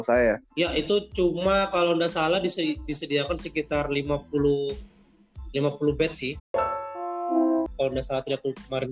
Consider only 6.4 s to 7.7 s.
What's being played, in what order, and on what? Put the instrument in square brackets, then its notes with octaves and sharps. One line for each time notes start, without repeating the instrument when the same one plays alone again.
[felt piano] C#5 A5 E6
[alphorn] F4
[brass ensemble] C4 E4